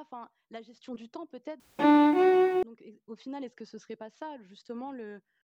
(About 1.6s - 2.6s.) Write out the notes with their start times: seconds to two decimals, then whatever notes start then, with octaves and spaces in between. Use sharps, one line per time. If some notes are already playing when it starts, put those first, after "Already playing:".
1.79 D4
2.16 F#4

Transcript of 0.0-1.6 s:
Enfin, la gestion du temps peut-être.